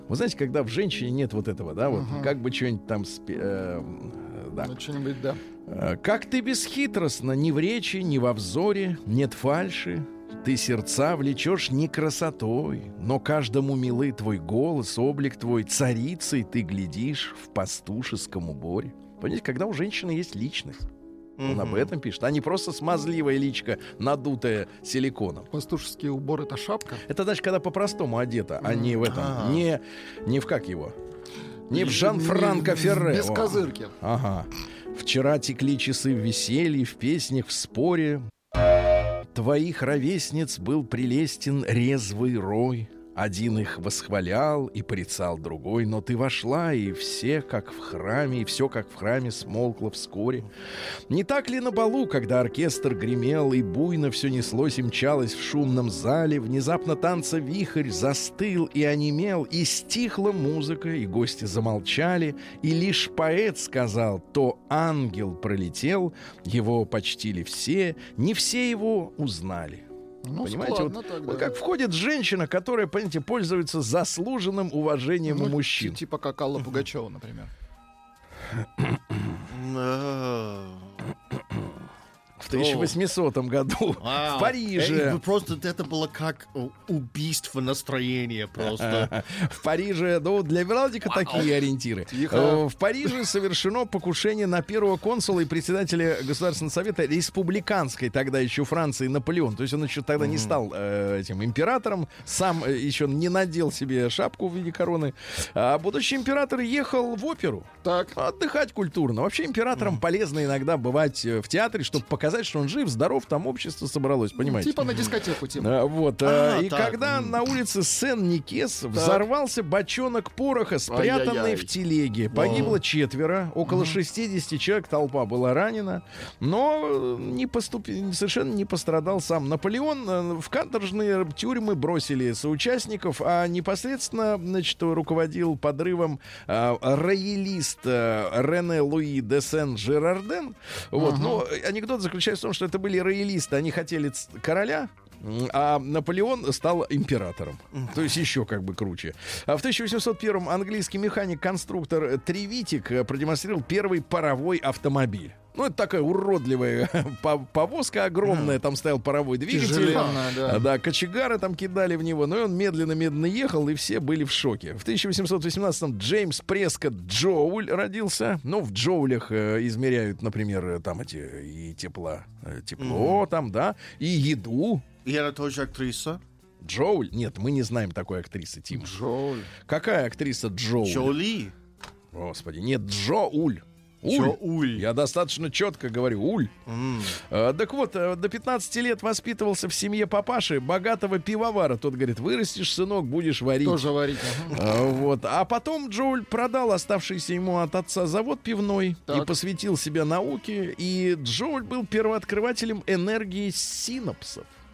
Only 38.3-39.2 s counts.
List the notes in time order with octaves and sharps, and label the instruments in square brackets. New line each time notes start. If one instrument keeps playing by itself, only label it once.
[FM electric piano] A#1 A2 [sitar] F2 [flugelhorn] D#5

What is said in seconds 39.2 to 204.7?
Твоих ровесниц был прелестен резвый рой. Один их восхвалял и порицал другой, но ты вошла, и все, как в храме, и все, как в храме, смолкло вскоре. Не так ли на балу, когда оркестр гремел, и буйно все неслось и мчалось в шумном зале, внезапно танца вихрь застыл и онемел, и стихла музыка, и гости замолчали, и лишь поэт сказал, то ангел пролетел, его почтили все, не все его узнали. Ну, Понимаете, вот, складно так, вот как входит женщина, которая, понимаете, пользуется заслуженным уважением Ну, у мужчин. Типа как Алла Пугачева, например. А, В 1800 году в Париже. Э, Просто это было как э, убийство настроения просто. В Париже, ну, для Вералдика такие ориентиры. Э, В Париже совершено покушение на первого консула и председателя Государственного совета республиканской тогда еще Франции Наполеон. То есть он еще тогда не стал этим императором, сам еще не надел себе шапку в виде короны. А будущий император ехал в оперу. Так. Отдыхать культурно. Вообще императорам полезно иногда бывать в театре, чтобы показать, показать, что он жив, здоров, там общество собралось, понимаете? Типа на дискотеку, типа. Вот. А, а, и так. когда на улице Сен-Никес взорвался бочонок пороха, спрятанный Ай-яй-яй. в телеге. Погибло четверо, около 60 человек, толпа была ранена. Но э, не поступи- совершенно не пострадал сам Наполеон. Э, В каторжные тюрьмы бросили соучастников, а непосредственно значит, руководил подрывом э, роялист э, Рене Луи де Сен-Жерарден. Вот. Но анекдот заключается в том, что это были роялисты. Они хотели короля, а Наполеон стал императором. То есть еще как бы круче. А в 1801 английский механик-конструктор Тревитик э, продемонстрировал первый паровой автомобиль. Ну, это такая уродливая по- повозка огромная, там стоял паровой двигатель. Тяжеленная, да. А, Да, кочегары там кидали в него, но и он медленно-медленно ехал, и все были в шоке. В 1818-м Джеймс Прескотт Джоуль родился. Ну, в джоулях э, измеряют, например, э, там эти и тепла, э, тепло там, да, и еду. И она тоже актриса. Джоуль? Нет, мы не знаем такой актрисы, Тим. Джоуль. Какая актриса Джоуль? Джоли. Господи, нет, Джоуль. Уль. Джоуль. Я достаточно четко говорю, уль. Э, так вот, э, до 15 лет воспитывался в семье папаши, богатого пивовара. Тот говорит, вырастешь, сынок, будешь варить. Тоже варить. А, Вот. А потом Джоуль продал оставшийся ему от отца завод пивной и Так. посвятил себя науке. И Джоуль был первооткрывателем энергии синапсов.